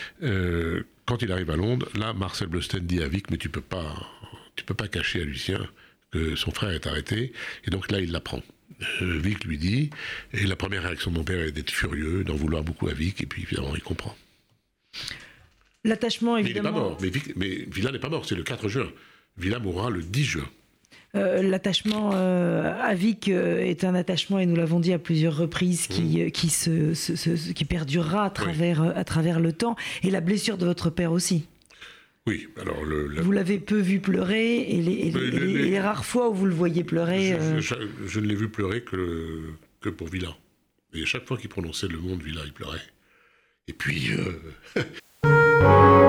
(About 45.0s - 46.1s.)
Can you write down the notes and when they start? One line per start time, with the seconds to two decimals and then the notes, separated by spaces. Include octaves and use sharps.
45.24 D3 A#4
45.60 G2 F#3 C#4 G#4 B4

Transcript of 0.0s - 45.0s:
quand il arrive à Londres, là, Marcel Bleusten dit à Vic, mais tu peux pas, tu peux pas cacher à Lucien que son frère est arrêté, et donc là, il l'apprend. Euh, Vic lui dit, et la première réaction de mon père est d'être furieux, d'en vouloir beaucoup à Vic, et puis évidemment, il comprend. L'attachement, évidemment. Mais il n'est pas mort, mais, Vic, mais Villa n'est pas mort, c'est le 4 juin. Villa mourra le 10 juin. Euh, l'attachement euh, à Vic est un attachement, et nous l'avons dit à plusieurs reprises, qui, mmh. qui, se, qui perdurera à travers, à travers le temps, et la blessure de votre père aussi. Oui, alors le, Vous l'avez peu vu pleurer, et les, rares fois où vous le voyez pleurer... Je, euh, ne l'ai vu pleurer que, que pour Villa. Et chaque fois qu'il prononçait le nom de Villa, il pleurait. Et puis, euh,